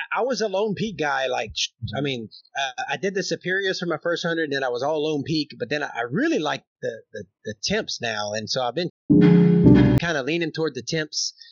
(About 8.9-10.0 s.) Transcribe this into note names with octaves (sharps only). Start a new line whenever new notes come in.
D3 F3 G#3
C2 B2 G3 D4 G4